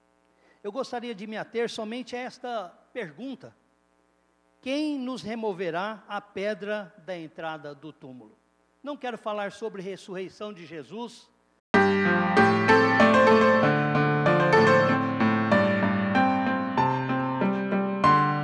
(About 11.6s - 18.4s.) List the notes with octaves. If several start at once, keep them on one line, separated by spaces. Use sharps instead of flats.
G2 G4
F3
A2 G4
C4 A4
A3 D5
C5
A3 A4
C5
D3
D3
F3 D5
C5
A2 A4
C5
C4
A2
G2 D5
G2
C4 G5
C4
C3 A5
C4
G3
G3
D3 C6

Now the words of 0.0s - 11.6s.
Eu gostaria de me ater somente a esta pergunta: Quem nos removerá a pedra da entrada do túmulo? Não quero falar sobre ressurreição de Jesus,